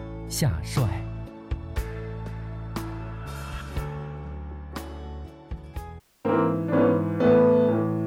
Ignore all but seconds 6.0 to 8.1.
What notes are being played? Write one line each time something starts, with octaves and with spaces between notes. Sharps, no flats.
G#2 E3 A#3 C4
D4
G#2 E3 B3 C#4
A2 E3 A3 B3
A2 E3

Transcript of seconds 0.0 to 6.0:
夏帅。